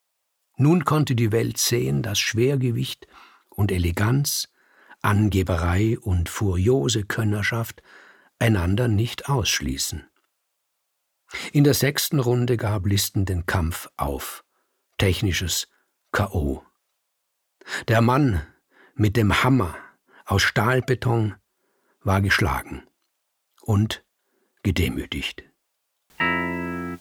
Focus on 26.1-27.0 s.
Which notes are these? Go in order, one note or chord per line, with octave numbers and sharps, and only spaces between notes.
F2 E4 A#5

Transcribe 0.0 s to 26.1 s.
Nun konnte die Welt sehen, dass Schwergewicht und Eleganz, Angeberei und furiose Könnerschaft einander nicht ausschließen. In der sechsten Runde gab Listen den Kampf auf. Technisches K.O. Der Mann mit dem Hammer aus Stahlbeton war geschlagen und gedemütigt.